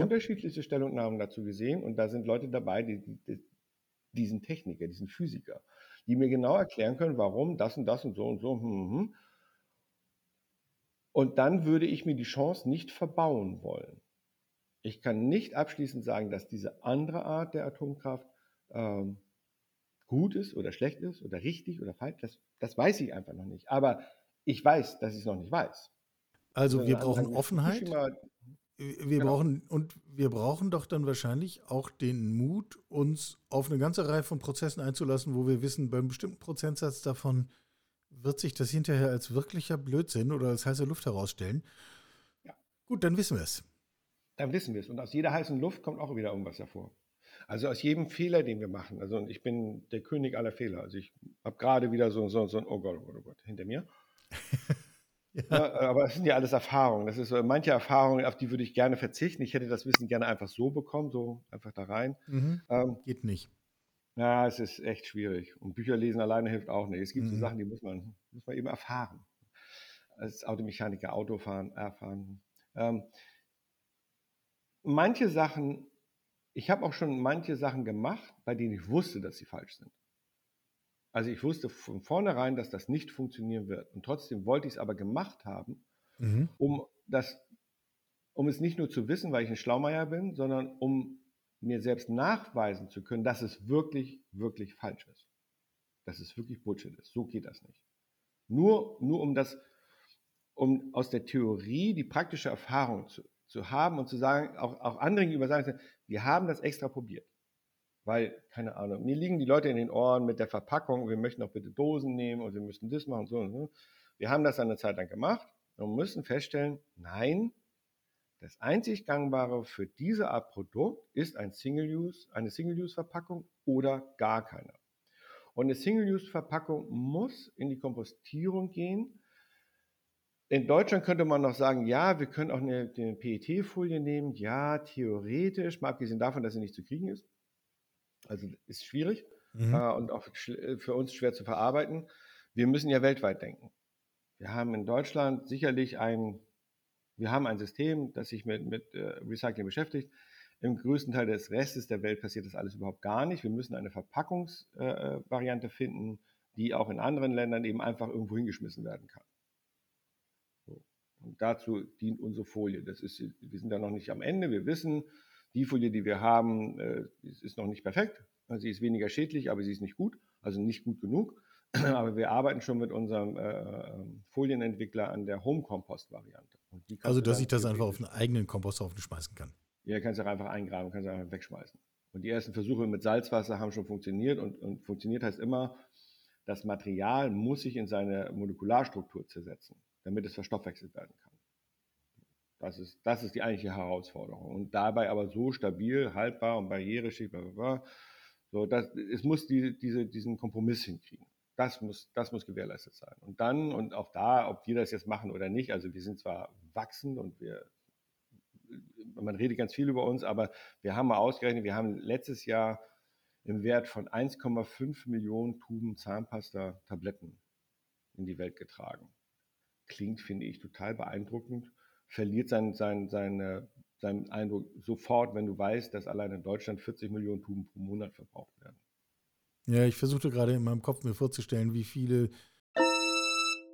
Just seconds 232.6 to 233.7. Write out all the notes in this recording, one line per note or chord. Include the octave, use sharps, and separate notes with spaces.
E4 C5 E5 E6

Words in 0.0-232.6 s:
unterschiedliche Stellungnahmen dazu gesehen und da sind Leute dabei, die, die, diesen Techniker, diesen Physiker, die mir genau erklären können, warum das und das und so und so. Hm, hm. Und dann würde ich mir die Chance nicht verbauen wollen. Ich kann nicht abschließend sagen, dass diese andere Art der Atomkraft ähm, gut ist oder schlecht ist oder richtig oder falsch. Das, das weiß ich einfach noch nicht. Aber ich weiß, dass ich es noch nicht weiß. Also wir brauchen Offenheit. Wir genau. brauchen und wir brauchen doch dann wahrscheinlich auch den Mut, uns auf eine ganze Reihe von Prozessen einzulassen, wo wir wissen, beim bestimmten Prozentsatz davon wird sich das hinterher als wirklicher Blödsinn oder als heiße Luft herausstellen. Ja. Gut, dann wissen wir es. Dann wissen wir es. Und aus jeder heißen Luft kommt auch wieder irgendwas hervor. Also aus jedem Fehler, den wir machen. Also ich bin der König aller Fehler. Also ich habe gerade wieder so, so, so ein Oh Gott, oh Gott, oh Gott hinter mir. ja. Ja, aber es sind ja alles Erfahrungen. Das ist so, manche Erfahrungen, auf die würde ich gerne verzichten. Ich hätte das Wissen gerne einfach so bekommen, so einfach da rein. Mhm. Ähm, Geht nicht. Ja, es ist echt schwierig. Und Bücher lesen alleine hilft auch nicht. Es gibt mhm. so Sachen, die muss man, muss man eben erfahren. Als Automechaniker Autofahren erfahren. Ähm, manche Sachen, ich habe auch schon manche Sachen gemacht, bei denen ich wusste, dass sie falsch sind. Also ich wusste von vornherein, dass das nicht funktionieren wird. Und trotzdem wollte ich es aber gemacht haben, mhm. um das, um es nicht nur zu wissen, weil ich ein Schlaumeier bin, sondern um mir selbst nachweisen zu können, dass es wirklich, wirklich falsch ist. Dass es wirklich Bullshit ist. So geht das nicht. Nur, nur um das, um aus der Theorie die praktische Erfahrung zu, zu haben und zu sagen, auch, auch anderen gegenüber sagen, wir haben das extra probiert. Weil, keine Ahnung, mir liegen die Leute in den Ohren mit der Verpackung, wir möchten auch bitte Dosen nehmen und wir müssen das machen und so und so. Wir haben das eine Zeit lang gemacht und müssen feststellen, nein, das einzig gangbare für diese Art Produkt ist ein Single-Use, eine Single-Use-Verpackung oder gar keine. Und eine Single-Use-Verpackung muss in die Kompostierung gehen. In Deutschland könnte man noch sagen, ja, wir können auch eine, eine PET-Folie nehmen. Ja, theoretisch, mal abgesehen davon, dass sie nicht zu kriegen ist. Also ist schwierig mhm. äh, und auch für uns schwer zu verarbeiten. Wir müssen ja weltweit denken. Wir haben in Deutschland sicherlich ein wir haben ein System, das sich mit, mit äh, Recycling beschäftigt. Im größten Teil des Restes der Welt passiert das alles überhaupt gar nicht. Wir müssen eine Verpackungsvariante äh, finden, die auch in anderen Ländern eben einfach irgendwo hingeschmissen werden kann. Und dazu dient unsere Folie. Das ist, wir sind da noch nicht am Ende. Wir wissen, die Folie, die wir haben, äh, ist noch nicht perfekt. Sie ist weniger schädlich, aber sie ist nicht gut, also nicht gut genug. Aber wir arbeiten schon mit unserem äh, ähm, Folienentwickler an der Home-Compost-Variante. Also, dass ich das einfach auf einen eigenen Komposthaufen schmeißen kann. Ja, kannst du auch einfach eingraben, kannst du einfach wegschmeißen. Und die ersten Versuche mit Salzwasser haben schon funktioniert. Und, und funktioniert heißt immer, das Material muss sich in seine Molekularstruktur zersetzen, damit es verstoffwechselt werden kann. Das ist, das ist die eigentliche Herausforderung. Und dabei aber so stabil, haltbar und barriereschicht, so, das, es muss die, diese, diesen Kompromiss hinkriegen. Das muss, das muss gewährleistet sein. Und dann, und auch da, ob wir das jetzt machen oder nicht, also wir sind zwar wachsend und wir, man redet ganz viel über uns, aber wir haben mal ausgerechnet, wir haben letztes Jahr im Wert von 1,5 Millionen Tuben Zahnpasta Tabletten in die Welt getragen. Klingt, finde ich, total beeindruckend, verliert sein, sein, seine, seinen Eindruck sofort, wenn du weißt, dass allein in Deutschland 40 Millionen Tuben pro Monat verbraucht werden. Ja, ich versuchte gerade in meinem Kopf mir vorzustellen, wie viele